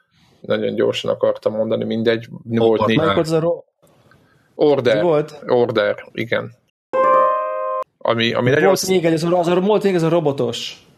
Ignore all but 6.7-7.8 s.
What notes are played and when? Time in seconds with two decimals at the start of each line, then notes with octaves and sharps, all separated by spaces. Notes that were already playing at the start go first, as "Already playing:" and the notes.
6.93 C5
7.03 D5
7.13 D#5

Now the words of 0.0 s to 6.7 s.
nagyon gyorsan akartam mondani, mindegy, volt Order. Melyik volt Order, igen.